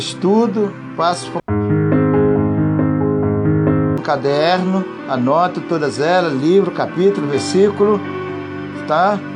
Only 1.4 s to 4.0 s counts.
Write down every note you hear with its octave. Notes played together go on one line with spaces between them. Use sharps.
G#2
D#3
C4
G#3
G#2
D#3
C4
G#3
G#2
D#3
C4